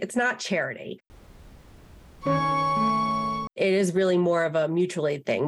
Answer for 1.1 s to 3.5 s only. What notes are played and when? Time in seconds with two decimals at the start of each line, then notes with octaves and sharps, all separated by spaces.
2.26 D#3 C#4 C#5 C#6
2.76 A3